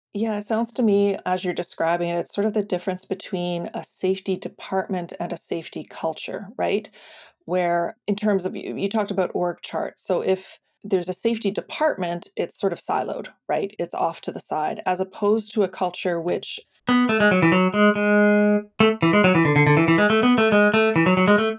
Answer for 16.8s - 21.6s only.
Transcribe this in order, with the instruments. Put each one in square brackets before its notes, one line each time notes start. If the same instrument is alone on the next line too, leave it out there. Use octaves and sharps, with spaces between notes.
[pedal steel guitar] B3
A3
G#3
F#3
E3
F#3
G#3
G#3
A3
E3
G#3
F#3
E3
D3
D3
D3
E3
E3
G#3
A3
B3
A3
G#3
A3
E3
F#3
F#3
G#3
A3